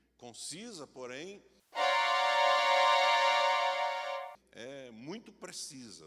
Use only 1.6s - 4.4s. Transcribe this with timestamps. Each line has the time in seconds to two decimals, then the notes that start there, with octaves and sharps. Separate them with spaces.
1.76 C#5 D5 F5 F#5 A#5 C6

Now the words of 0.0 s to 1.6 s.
concisa, porém